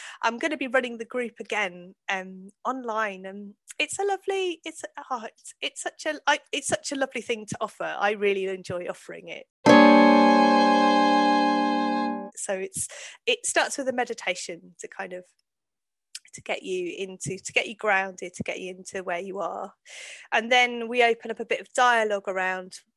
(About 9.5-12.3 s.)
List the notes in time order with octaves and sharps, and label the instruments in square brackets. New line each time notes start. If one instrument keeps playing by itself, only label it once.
[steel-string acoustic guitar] G3 C#5 [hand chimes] A#3 D4 A5 [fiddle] C5 G#5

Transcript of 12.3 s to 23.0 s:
So it's it starts with a meditation to kind of to get you into to get you grounded to get you into where you are. And then we open up a bit of dialogue around